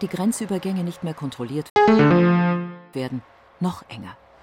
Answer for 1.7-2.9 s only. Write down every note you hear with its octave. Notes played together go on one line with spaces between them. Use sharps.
G#4
A3
D3
F3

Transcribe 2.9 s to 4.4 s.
werden, noch enger.